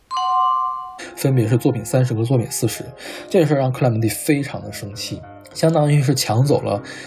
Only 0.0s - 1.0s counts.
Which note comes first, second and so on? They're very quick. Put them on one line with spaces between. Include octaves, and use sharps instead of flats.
C6 D6 F#5